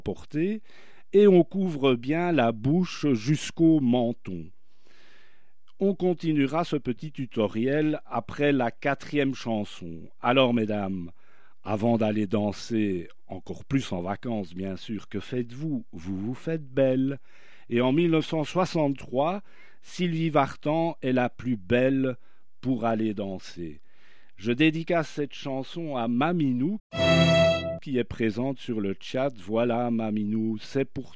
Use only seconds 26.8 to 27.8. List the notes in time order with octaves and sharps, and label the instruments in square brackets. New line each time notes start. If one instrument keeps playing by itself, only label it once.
[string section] F2 C3 E3 E5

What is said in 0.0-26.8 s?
portez et on couvre bien la bouche jusqu'au menton. On continuera ce petit tutoriel après la quatrième chanson. Alors mesdames, avant d'aller danser, encore plus en vacances bien sûr, que faites-vous? Vous vous faites belle. Et en 1963, Sylvie Vartan est la plus belle pour aller danser. Je dédicace cette chanson à Maminou